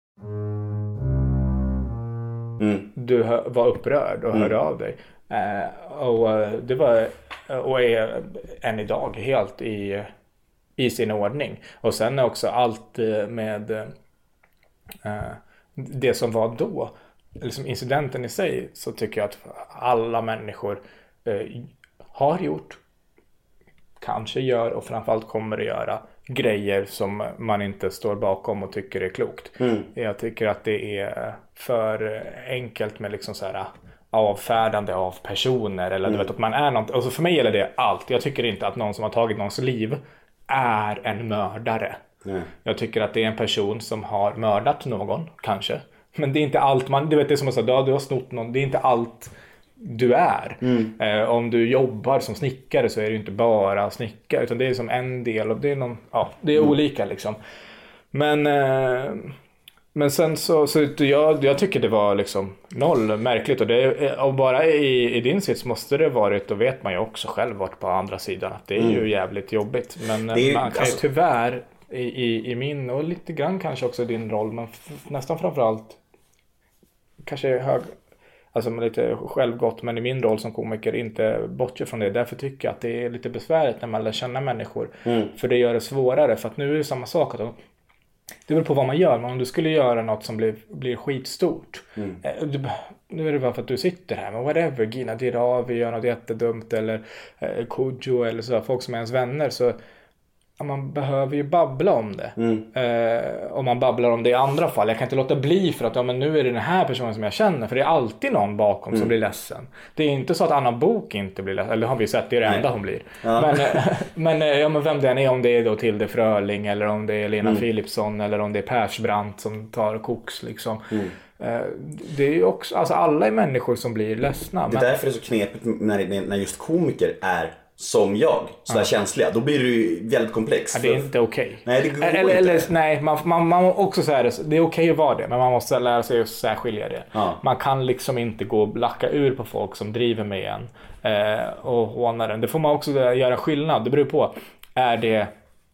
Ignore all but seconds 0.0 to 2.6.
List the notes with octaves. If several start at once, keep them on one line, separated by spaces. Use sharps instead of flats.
G#2
C2
A#2